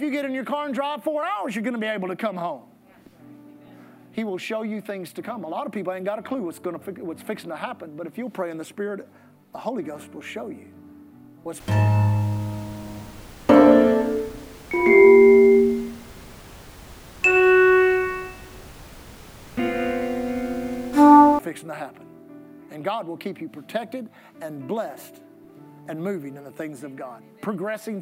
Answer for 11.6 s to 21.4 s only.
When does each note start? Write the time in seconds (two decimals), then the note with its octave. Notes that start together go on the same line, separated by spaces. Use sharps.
11.68 G#2 A5
13.49 A#3 C4 D4 A4 E5
14.71 F4 C#7
14.86 A#3 G4 C7
17.24 F#4 E7
19.57 B3 C4 F4
20.95 D4